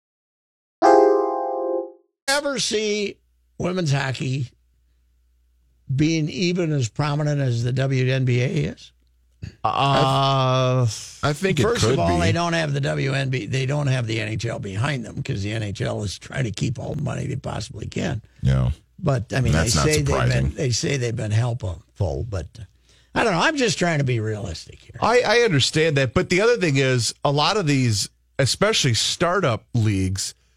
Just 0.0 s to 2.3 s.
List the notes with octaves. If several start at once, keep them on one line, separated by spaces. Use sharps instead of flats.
E4 F4 G4 G#4 C5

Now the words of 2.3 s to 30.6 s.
ever see women's hockey being even as prominent as the WNBA is? uh, I think it First could of all, be. they don't have the WNBA, they don't have the NHL behind them because the NHL is trying to keep all the money they possibly can. Yeah. But I mean, That's they say they've been they say they've been helpful, but uh, I don't know. I'm just trying to be realistic here. I, I understand that, but the other thing is a lot of these, especially startup leagues,